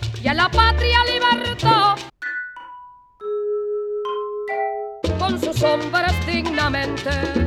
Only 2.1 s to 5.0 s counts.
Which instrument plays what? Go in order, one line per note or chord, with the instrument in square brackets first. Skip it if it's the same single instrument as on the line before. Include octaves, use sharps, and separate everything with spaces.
[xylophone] F#6 A6 B6
B5
[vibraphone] G#4 E6
[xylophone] C6
E5 G5 B6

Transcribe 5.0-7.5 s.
con sus hombres dignamente.